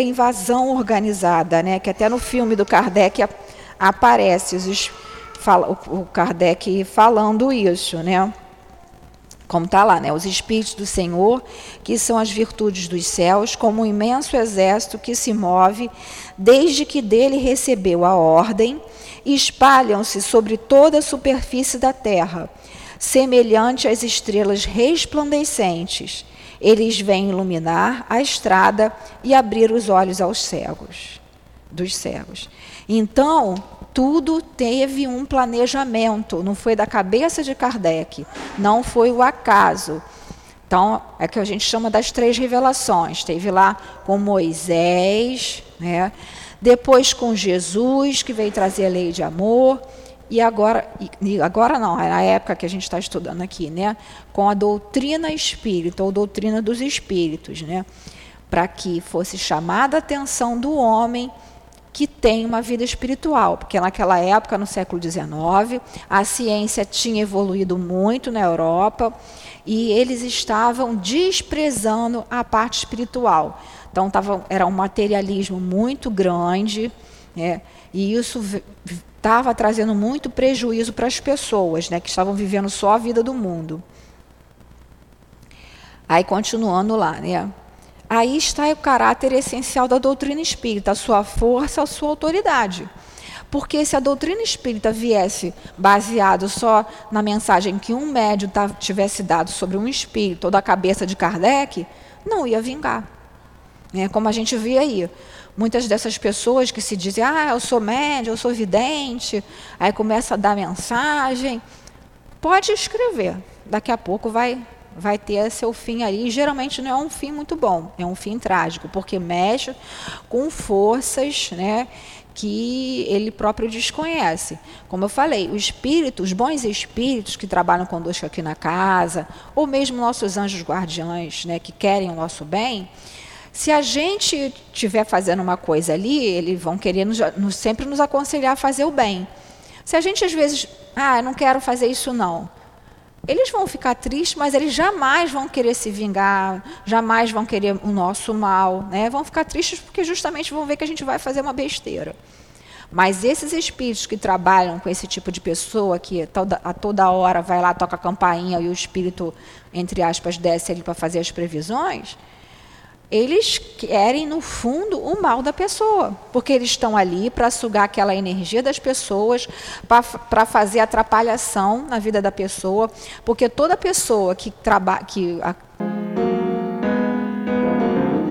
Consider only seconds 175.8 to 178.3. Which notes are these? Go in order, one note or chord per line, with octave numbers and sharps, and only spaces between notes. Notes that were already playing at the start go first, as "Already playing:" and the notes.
Already playing: F3 G#3
F#3 A#3
G#3 B3
G#3 B3
F3 G#3
F#3 A#3
D3 F3
D#3